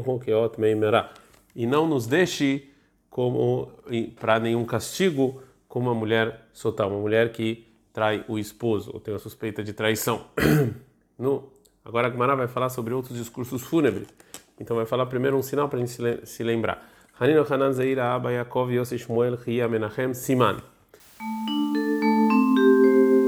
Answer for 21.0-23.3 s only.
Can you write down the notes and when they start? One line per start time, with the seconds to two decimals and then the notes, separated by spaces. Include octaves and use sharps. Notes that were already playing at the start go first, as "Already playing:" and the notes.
21.20 A3
21.48 D4
21.75 A4
22.02 A3
22.30 C4
22.57 G4
22.84 C5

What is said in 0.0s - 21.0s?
keot meimera. E não nos deixe como para nenhum castigo como uma mulher soltar, uma mulher que trai o esposo ou tem a suspeita de traição. no, agora a Gemara vai falar sobre outros discursos fúnebres. Então vai falar primeiro um sinal para a gente se lembrar. Hanino Hanan Zeira Abba Yaakov Yossi Shmuel Chia Menachem Siman.